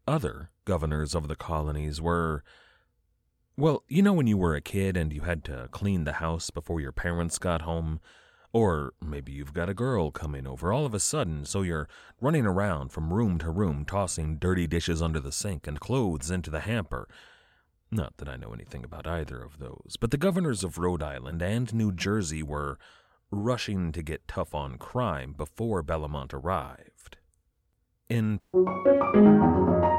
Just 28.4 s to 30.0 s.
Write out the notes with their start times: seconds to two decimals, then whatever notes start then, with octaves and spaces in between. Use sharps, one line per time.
28.54 F#3
28.67 C#6
28.85 C#4
29.01 D6
29.14 G#3
29.25 D#3
29.41 E2
29.54 F#2
29.67 F2
29.83 A#5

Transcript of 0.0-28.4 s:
other governors of the colonies were. Well, you know when you were a kid and you had to clean the house before your parents got home? Or maybe you've got a girl coming over all of a sudden, so you're running around from room to room tossing dirty dishes under the sink and clothes into the hamper. Not that I know anything about either of those, but the governors of Rhode Island and New Jersey were rushing to get tough on crime before Bellomont arrived. In